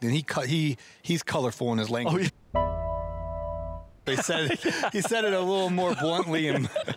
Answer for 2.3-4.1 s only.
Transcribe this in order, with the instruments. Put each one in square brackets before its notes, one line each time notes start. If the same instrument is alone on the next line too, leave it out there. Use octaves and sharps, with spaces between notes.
[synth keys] G1 E2 D5 E5 B5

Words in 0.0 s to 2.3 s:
And he cut he he's colorful in his oh, language.